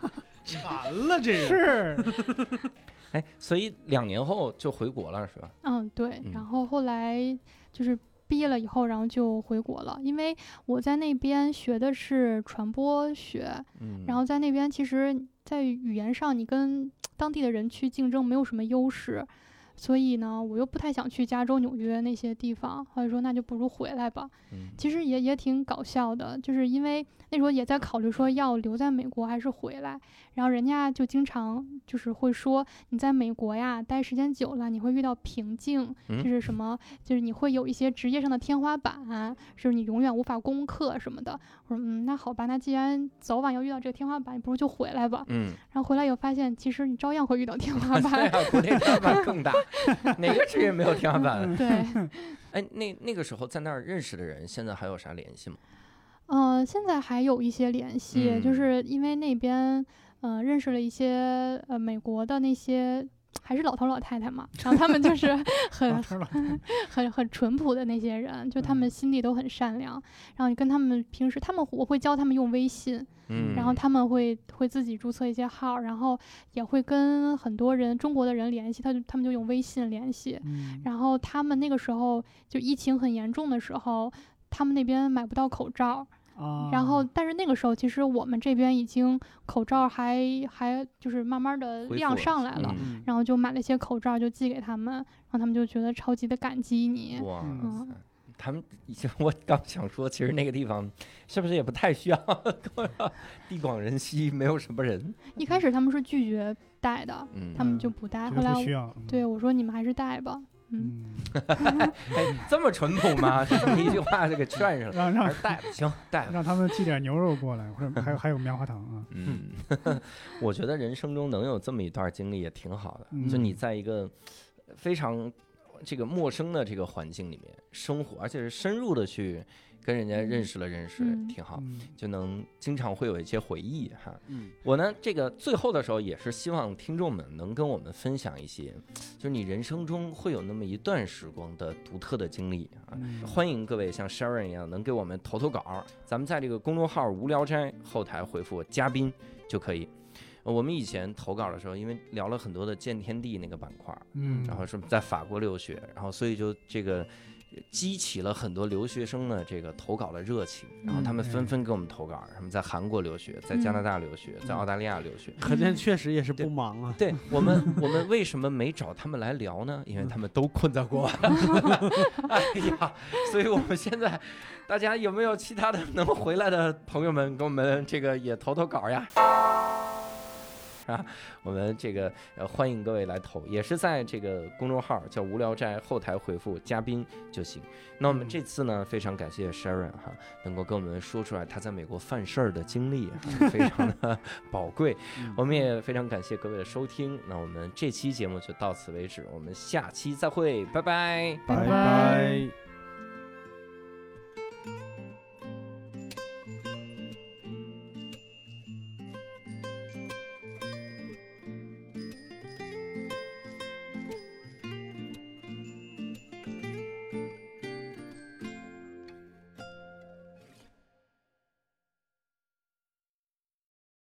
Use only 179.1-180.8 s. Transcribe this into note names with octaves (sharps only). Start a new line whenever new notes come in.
F#3 A3 C4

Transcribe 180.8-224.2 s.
啊，我们这个呃欢迎各位来投，也是在这个公众号叫“无聊斋”后台回复“嘉宾”就行。那我们这次呢，非常感谢 Sharon 哈，能够跟我们说出来他在美国犯事儿的经历，非常的宝贵。我们也非常感谢各位的收听，那我们这期节目就到此为止，我们下期再会，拜拜。拜拜拜拜。